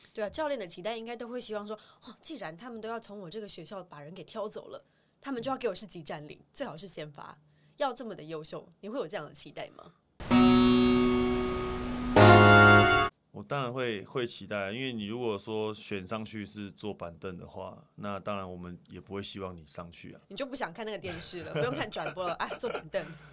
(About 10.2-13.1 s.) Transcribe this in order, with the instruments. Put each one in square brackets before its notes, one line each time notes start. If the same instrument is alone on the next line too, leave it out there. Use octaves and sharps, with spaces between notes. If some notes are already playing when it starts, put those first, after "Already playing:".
[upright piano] B2 [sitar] F#3
[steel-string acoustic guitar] G#2 [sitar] D4 F4 [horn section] F#4 G#4 F5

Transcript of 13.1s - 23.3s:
我当然会会期待，因为你如果说选上去是坐板凳的话，那当然我们也不会希望你上去啊。你就不想看那个电视了，不用看转播了， 哎，坐板凳。